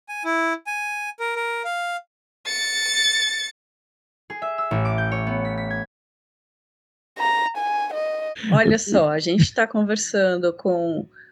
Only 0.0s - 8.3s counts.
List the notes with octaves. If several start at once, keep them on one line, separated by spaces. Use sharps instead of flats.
G#5
E4
G#5
A#4
A#4
F5
A6 C#7
G#4
E5
E6
A1
D6
G6
C#5
B3
B6
B6
G#6
A#5
G#5
D#5